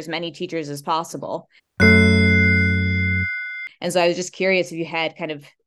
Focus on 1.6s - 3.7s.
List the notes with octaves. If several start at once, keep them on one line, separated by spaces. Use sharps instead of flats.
F#2 A3 F#6 C7